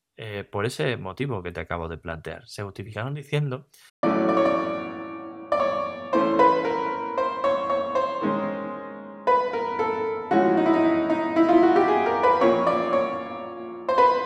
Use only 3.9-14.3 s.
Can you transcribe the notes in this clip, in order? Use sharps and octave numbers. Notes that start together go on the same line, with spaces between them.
A2 F#3 A3 C#4 D5
D5
C#5
D5
D5
C#5
E3 A3 C#4 C5
B4
A#4
C5
C#5
C#5
C5
D#3 G#3 C#4
B4
A#4
A4
A2 F3 G#3 C#4 F#4
D#4
E4
D#4
D#4
E4
F4
F#4
G4
G#4
A#4
B4
A#2 F3 A#3 C#4 C#5
D5
C#5
C5
B4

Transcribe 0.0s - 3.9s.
eh, por ese motivo que te acabo de plantear. Se justificaron diciendo